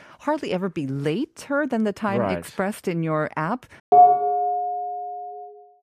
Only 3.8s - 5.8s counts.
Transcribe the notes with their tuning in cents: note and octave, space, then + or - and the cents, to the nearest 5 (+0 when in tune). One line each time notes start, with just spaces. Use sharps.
G#4 +0 F5 +45